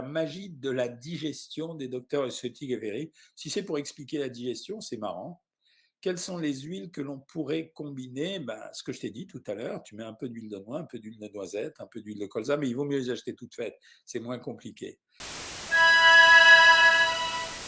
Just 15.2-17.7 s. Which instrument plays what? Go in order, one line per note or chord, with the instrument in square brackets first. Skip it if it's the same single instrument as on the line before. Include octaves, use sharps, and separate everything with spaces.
[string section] E5 B5 F#6 [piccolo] G#6